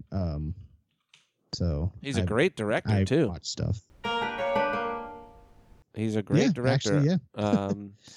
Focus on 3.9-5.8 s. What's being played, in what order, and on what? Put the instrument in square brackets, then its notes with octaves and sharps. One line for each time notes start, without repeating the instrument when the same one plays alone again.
[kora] A#3 [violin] A#4
[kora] D4 G4 B4
[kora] A#3 [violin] C#5
[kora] D4 G4 B4
A#3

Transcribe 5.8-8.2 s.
He's a great yeah, director. Actually, yeah. um,